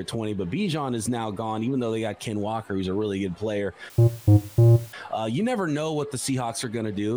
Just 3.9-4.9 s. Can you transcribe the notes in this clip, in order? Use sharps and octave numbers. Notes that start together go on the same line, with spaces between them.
A#2
G#2
A#2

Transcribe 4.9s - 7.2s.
Uh, you never know what the Seahawks are going to do.